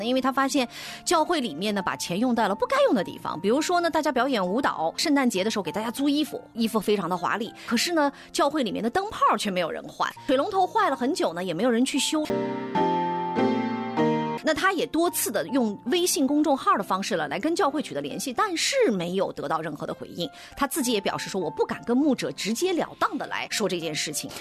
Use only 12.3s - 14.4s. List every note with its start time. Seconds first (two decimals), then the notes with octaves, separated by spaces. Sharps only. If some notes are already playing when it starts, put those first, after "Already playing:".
Already playing: C3 G3 A#3 D4 A#5
12.75 F3 C4 D#4 G4 A5
13.36 A#2 A3 C4 G4
13.97 D#3 A#3 D#4 A#5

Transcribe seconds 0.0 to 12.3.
因为他发现教会里面呢把钱用在了不该用的地方，比如说呢，大家表演舞蹈，圣诞节的时候给大家租衣服，衣服非常的华丽，可是呢，教会里面的灯泡却没有人换，水龙头坏了很久呢，也没有人去修。